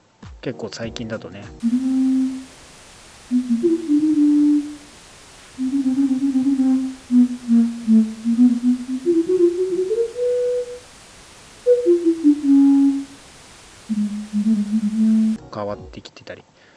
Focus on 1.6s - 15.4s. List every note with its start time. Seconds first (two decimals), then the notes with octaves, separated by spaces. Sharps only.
1.63 A#3
1.71 B3
1.78 C4
3.31 B3
3.49 A#3
3.63 F4
3.68 E4
3.88 D4
4.01 D#4
4.14 D4
5.59 C4
5.71 C#4
5.83 C4
5.95 C#4
6.07 C4
6.20 C#4
6.32 C4
6.44 C#4
6.56 C4
7.11 B3
7.48 A#3
7.86 A3
8.25 A#3
8.36 B3
8.49 A#3
8.62 B3
8.88 C4
9.05 F4
9.13 E4
9.28 F#4
9.39 F4
9.58 F#4
9.71 F4
9.76 F#4
9.89 A4
9.96 A#4
10.15 B4
11.66 B4
11.86 F4
12.04 E4
12.24 D4
12.43 C#4
13.89 A3
13.95 G#3
14.33 G#3
14.44 A3
14.55 G#3
14.71 A3
14.81 G#3
14.92 A3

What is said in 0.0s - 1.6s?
結構最近だとね